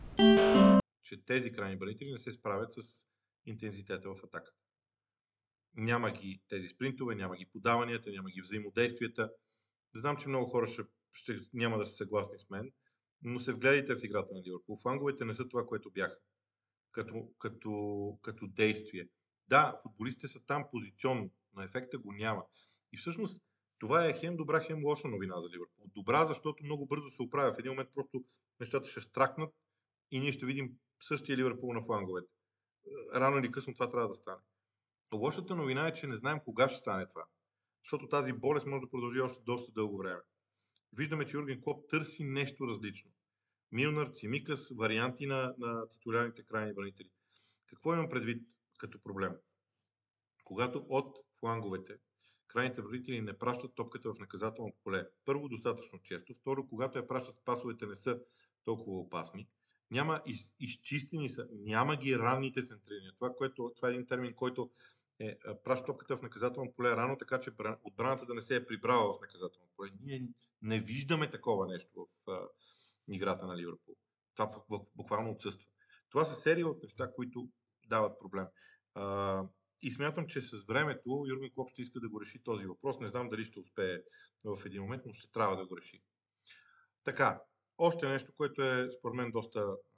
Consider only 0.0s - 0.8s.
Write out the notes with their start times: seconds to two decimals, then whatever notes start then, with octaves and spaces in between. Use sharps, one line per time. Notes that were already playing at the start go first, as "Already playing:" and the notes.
0.19 A3 G4
0.37 A3
0.55 G3 C4